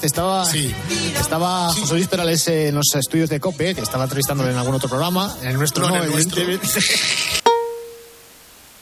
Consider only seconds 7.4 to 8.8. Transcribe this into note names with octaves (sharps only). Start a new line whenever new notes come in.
A#4